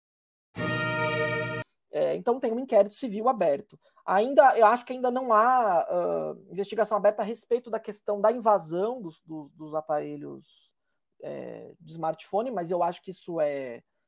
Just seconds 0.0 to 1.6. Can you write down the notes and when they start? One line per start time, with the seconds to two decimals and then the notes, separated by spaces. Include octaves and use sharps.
0.56 A#1 B2 D#3 A#4 D#5